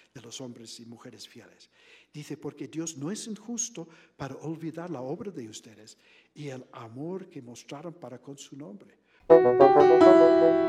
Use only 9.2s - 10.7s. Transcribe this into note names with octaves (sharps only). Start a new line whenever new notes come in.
E3 F#4
B2
C#3 G4
D3
F#4
E3
E4
F#3
E3
E3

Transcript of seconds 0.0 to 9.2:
de los hombres y mujeres fieles. Dice, porque Dios no es injusto para olvidar la obra de ustedes y el amor que mostraron para con su nombre,